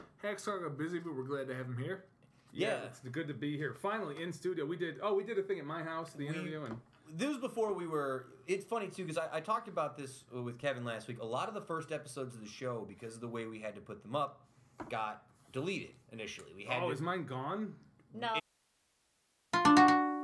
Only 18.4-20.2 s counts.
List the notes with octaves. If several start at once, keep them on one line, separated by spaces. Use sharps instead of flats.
F4
D4
F#4
F#4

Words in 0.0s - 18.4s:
Hacksaw got busy, but we're glad to have him here. Yeah. it's good to be here. Finally in studio. We did oh we did a thing at my house, the interview, and this was before we were. It's funny too because I, I talked about this with Kevin last week. A lot of the first episodes of the show, because of the way we had to put them up, got deleted initially. We had oh to, is mine gone? No.